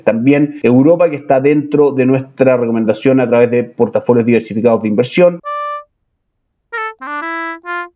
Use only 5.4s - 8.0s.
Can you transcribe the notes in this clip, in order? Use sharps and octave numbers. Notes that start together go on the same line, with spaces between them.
D5
A#4
A4
C4
D4
E4
F4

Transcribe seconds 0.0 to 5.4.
También Europa, que está dentro de nuestra recomendación a través de portafolios diversificados de inversión,